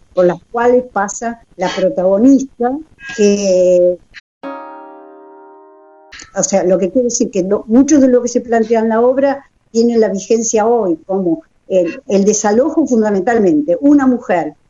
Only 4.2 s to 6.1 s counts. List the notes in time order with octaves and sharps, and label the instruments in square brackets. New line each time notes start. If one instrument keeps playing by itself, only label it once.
[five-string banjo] C#4 [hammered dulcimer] D#4 F4 G4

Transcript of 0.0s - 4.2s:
por las cuales pasa la protagonista, que,